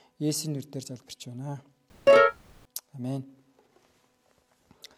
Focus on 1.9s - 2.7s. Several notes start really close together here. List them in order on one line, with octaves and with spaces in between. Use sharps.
C#5 E5 A4 A#4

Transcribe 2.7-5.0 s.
Амен.